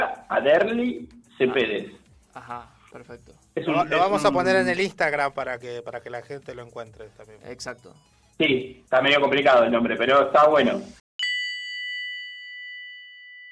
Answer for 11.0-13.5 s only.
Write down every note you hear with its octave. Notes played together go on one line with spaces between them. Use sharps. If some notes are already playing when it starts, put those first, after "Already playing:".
B6 F#7